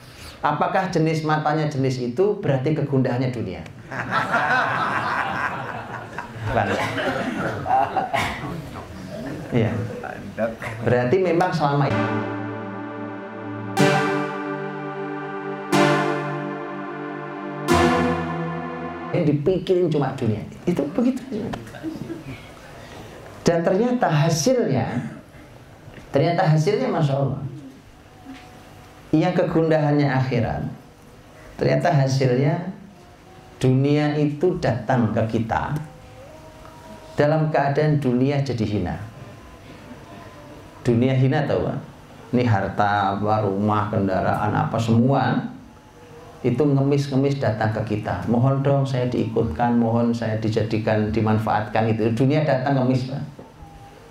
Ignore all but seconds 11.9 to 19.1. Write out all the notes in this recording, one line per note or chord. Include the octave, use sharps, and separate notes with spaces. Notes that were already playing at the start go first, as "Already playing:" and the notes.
Already playing: A2 G3 D4
D3 G3 D4 G4
D3 G3 D4 F4
F2 E3 B3 F4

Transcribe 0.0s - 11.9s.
Apakah jenis matanya jenis itu berarti kegundahannya dunia? Iya. Berarti memang selama